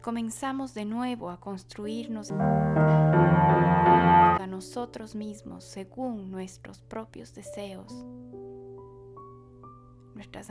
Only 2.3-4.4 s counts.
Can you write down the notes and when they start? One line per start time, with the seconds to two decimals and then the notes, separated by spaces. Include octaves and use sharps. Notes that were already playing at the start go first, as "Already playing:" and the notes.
Already playing: D#3 G3
2.39 D#2
2.76 D#3
3.13 F2
3.49 F2
3.86 F2
4.22 D#6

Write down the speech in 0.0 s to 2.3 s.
comenzamos de nuevo a construirnos